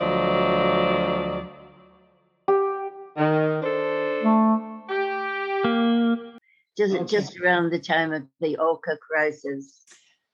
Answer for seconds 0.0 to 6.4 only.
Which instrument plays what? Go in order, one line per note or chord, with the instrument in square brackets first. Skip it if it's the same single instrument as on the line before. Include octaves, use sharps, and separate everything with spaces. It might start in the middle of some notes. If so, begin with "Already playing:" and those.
[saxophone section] D2 F3 F#3 D5 D#5
[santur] G4
[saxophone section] D#3
D4 A4 C5
[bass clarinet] A3
[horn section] G4
[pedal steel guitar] A#3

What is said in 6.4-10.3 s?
just okay. just around the time of the Oka crisis.